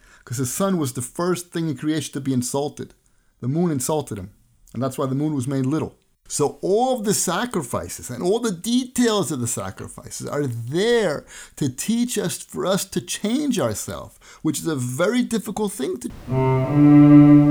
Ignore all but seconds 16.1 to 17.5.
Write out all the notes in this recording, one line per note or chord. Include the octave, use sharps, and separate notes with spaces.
C3
D3